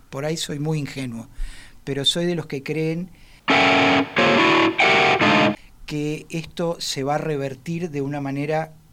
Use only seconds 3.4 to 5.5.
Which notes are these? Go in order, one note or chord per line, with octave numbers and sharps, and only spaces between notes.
C#4 A4 A#4 E5 F#5 G5
A#3 F4 G4 A4 C5 C#5
D4 E4 F#4
F#4 G4 A#4 E5 F#5 G5
A2 D3 G#3 D4 D#4 F4